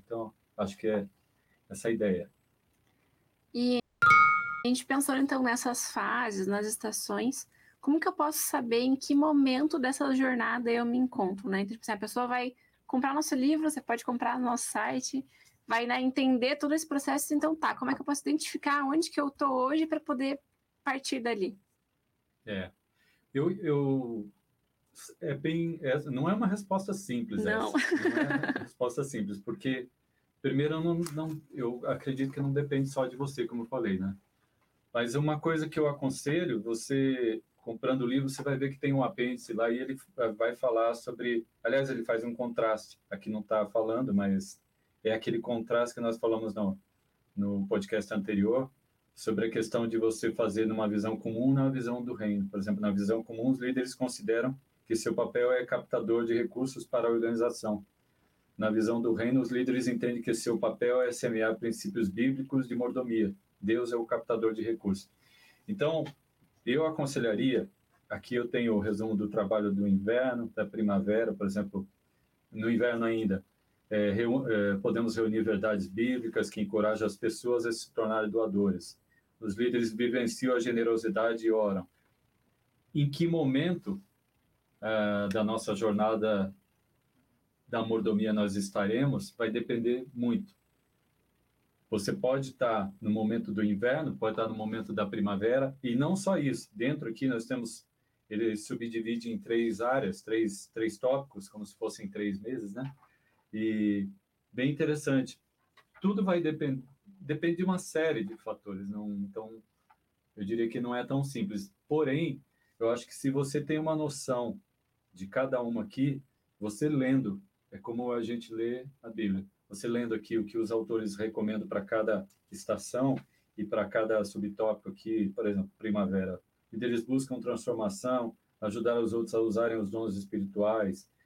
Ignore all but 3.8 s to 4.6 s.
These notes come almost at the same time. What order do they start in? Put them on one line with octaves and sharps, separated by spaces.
F6 D#6 C#7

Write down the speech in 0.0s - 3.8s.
Então, acho que é essa a ideia. E a